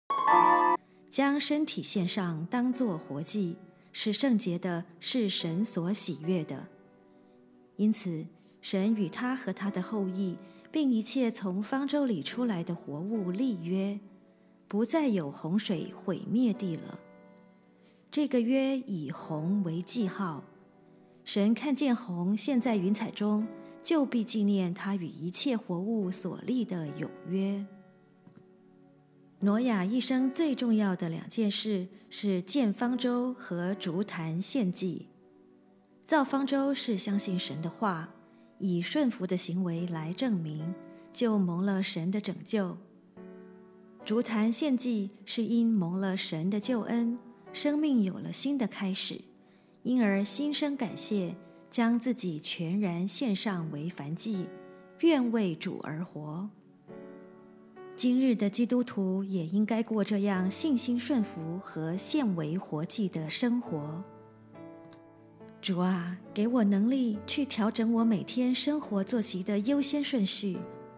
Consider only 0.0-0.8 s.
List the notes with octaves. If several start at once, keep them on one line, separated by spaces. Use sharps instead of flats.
C#6
C6
F3 A#3 D#4 A5 B5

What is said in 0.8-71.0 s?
：“将身体献上，当作活祭，是圣洁的，是神所喜悦的。”因此，神与他和他的后裔。并一切从方舟里出来的活物立约，不再有洪水毁灭地了。这个约以虹为记号，神看见虹现在云彩中，就必纪念他与一切活物所立的永约。挪亚一生最重要的两件事是建方舟和筑坛献祭。造方舟是相信神的话。以顺服的行为来证明，就蒙了神的拯救。竹坛献祭是因蒙了神的救恩，生命有了新的开始，因而心生感谢，将自己全然献上为燔祭，愿为主而活。今日的基督徒也应该过这样信心顺服和献为活祭的生活。主啊，给我能力去调整我每天生活作息的优先顺序，